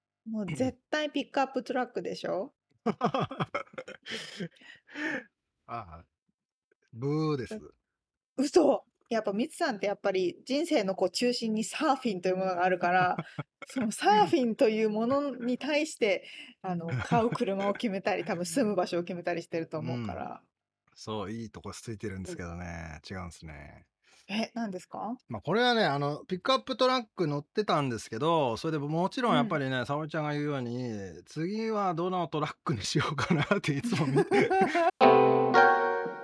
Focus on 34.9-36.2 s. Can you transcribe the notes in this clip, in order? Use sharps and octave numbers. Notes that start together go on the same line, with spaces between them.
C3 A3 B3 C4
F#4 A#4 C#5 G5